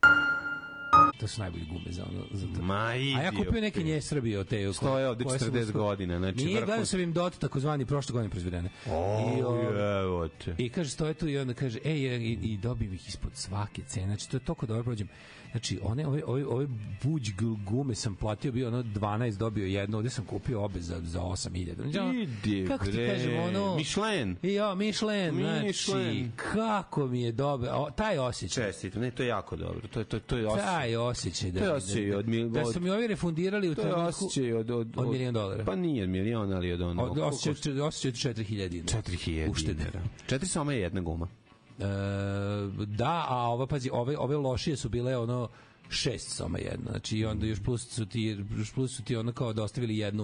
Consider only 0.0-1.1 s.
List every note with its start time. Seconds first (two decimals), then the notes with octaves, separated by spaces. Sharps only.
0.03 F6
0.93 D#6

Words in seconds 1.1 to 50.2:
To su najbolje gume za ono. Za to. Ma A ja kupio neke nje Srbije od te. Stoje ovde koje sam 40 uspeo- godina, znači Nije, gledao sam im dot, takozvani, prošle godine proizvedene. I, O, o, evo te. I kaže, stoje tu i onda kaže, ej, i, i dobijem ih ispod svake cene. Znači, to je toliko dobro prođem. Znači, one, ove, ove, ove buđ gu- gume sam platio, bio ono 12, dobio jedno, ovde sam kupio obe za, za 8000. Znači, ono, Idi, kako ti bre. kažem, ono... Michelin. I ja, Michelin, znači, kako mi je dobro, o, taj osjećaj. Čestito, ne, to je jako dobro. To je, to, to je osjećaj. Taj osjećaj da, To je osjećaj od mil- da od- su mi ovi refundirali u To je trenutku osjećaj od... Od, od milion dolara. Pa nije milion, ali od ono... od, osjećaj, osjećaj od 4000 dinara. 4000 uštede. dinara. Četiri soma je jedna guma. E, da, a ova, pazi, ove, ove lošije su bile ono šest soma jedno. Znači i onda još plus su ti još plus su ti ono kao dostavili jednu